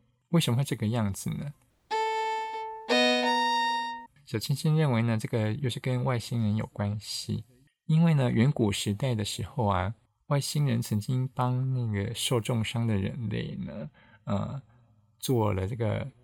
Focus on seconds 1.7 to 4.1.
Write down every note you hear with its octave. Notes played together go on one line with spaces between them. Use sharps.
A4
B3 D#5
A#5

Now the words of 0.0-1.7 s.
为什么会这个样子呢？